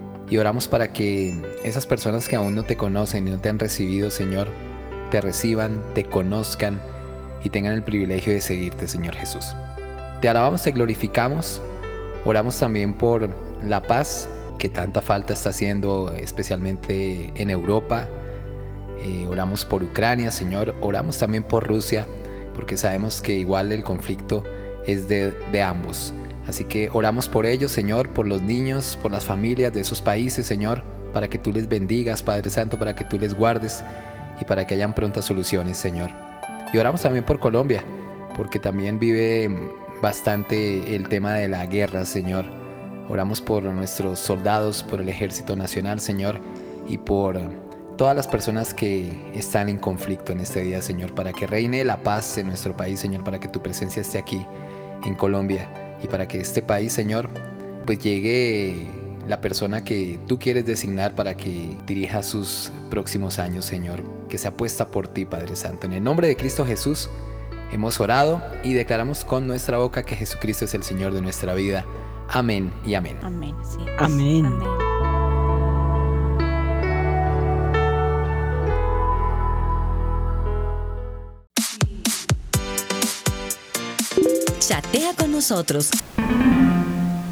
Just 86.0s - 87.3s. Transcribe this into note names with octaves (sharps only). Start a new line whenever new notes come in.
A3
B3
C4
F3